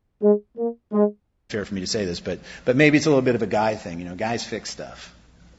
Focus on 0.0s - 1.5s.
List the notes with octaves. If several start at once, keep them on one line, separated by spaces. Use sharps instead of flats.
G#3
A#3
G#3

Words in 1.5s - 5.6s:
fair for me to say this, but, but maybe it's a little bit of a guy thing. You know, guys fix stuff.